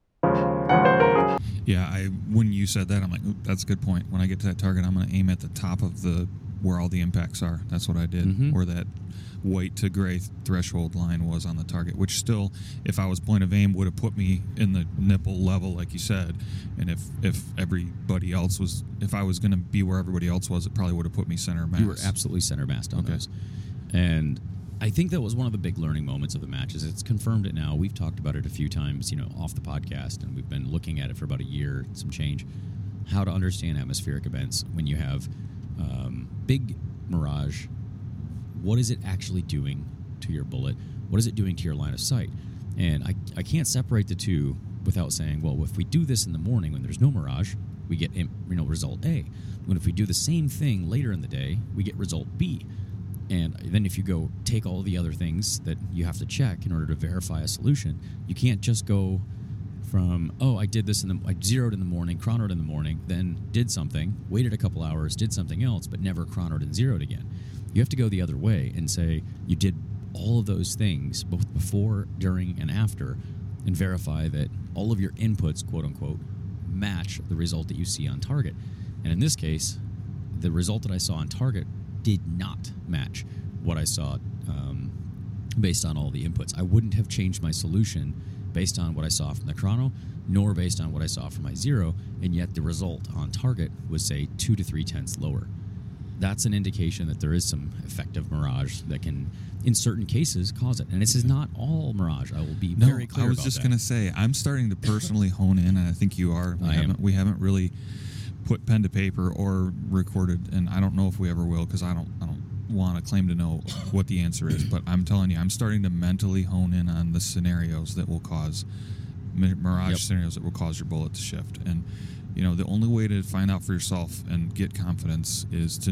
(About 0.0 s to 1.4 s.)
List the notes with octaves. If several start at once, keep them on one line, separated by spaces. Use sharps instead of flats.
D#2 C#3 F3 G#3
D#2 C#3 F3 G#3 F#5
C5
A#4
C#3 F#3 G#4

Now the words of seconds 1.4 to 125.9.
Yeah, I when you said that, I'm like, that's a good point. When I get to that target, I'm going to aim at the top of the where all the impacts are. That's what I did, Mhm. where that white to gray threshold line was on the target. Which still, if I was point of aim, would have put me in the nipple level, like you said. And if if everybody else was, if I was going to be where everybody else was, it probably would have put me center mass. You were absolutely center massed on Okay. those. And I think that was one of the big learning moments of the matches. It's confirmed it now. We've talked about it a few times, you know, off the podcast, and we've been looking at it for about a year, some change. How to understand atmospheric events when you have um, big mirage. What is it actually doing to your bullet? What is it doing to your line of sight? And I, I can't separate the two without saying, well, if we do this in the morning when there's no mirage, we get you know result A. When if we do the same thing later in the day, we get result B. And then if you go take all the other things that you have to check in order to verify a solution, you can't just go from oh I did this in the I zeroed in the morning, chronoed in the morning, then did something, waited a couple hours, did something else, but never chronoed and zeroed again. You have to go the other way and say you did all of those things both before, during, and after, and verify that all of your inputs, quote unquote, match the result that you see on target. And in this case, the result that I saw on target did not match what I saw um, based on all the inputs. I wouldn't have changed my solution based on what I saw from the chrono, nor based on what I saw from my zero, and yet the result on target was, say, two to three tenths lower. That's an indication that there is some effective mirage that can, in certain cases, cause it. And this is not all mirage. I will be No, very clear I was just going to say I'm starting to personally hone in, and I think you are. We I haven't we haven't really put pen to paper or recorded, and I don't know if we ever will because I don't I don't want to claim to know what the answer is. But I'm telling you, I'm starting to mentally hone in on the scenarios that will cause mirage Yep. scenarios that will cause your bullet to shift, and you know the only way to find out for yourself and get confidence is to